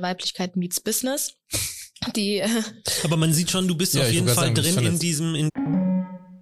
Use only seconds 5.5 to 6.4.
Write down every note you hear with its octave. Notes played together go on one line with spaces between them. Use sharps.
C#4
D#3
F#3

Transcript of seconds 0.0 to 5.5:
Weiblichkeit Meets Business. Die, äh Aber man sieht schon, du bist ja, auf jeden Fall sagen, drin in diesem, in